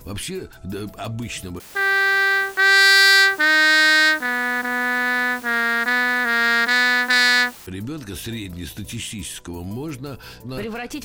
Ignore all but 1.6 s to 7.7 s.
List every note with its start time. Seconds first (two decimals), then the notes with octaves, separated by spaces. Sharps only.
1.76 G4
2.58 G4
3.40 D#4
4.21 B3
4.63 B3
5.44 A#3
5.86 B3
6.25 A#3
6.67 B3
7.08 B3